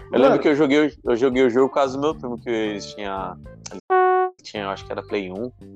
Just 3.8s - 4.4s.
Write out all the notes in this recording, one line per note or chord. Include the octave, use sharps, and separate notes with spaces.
F#4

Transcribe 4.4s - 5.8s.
tinha, eu acho que era Play 1.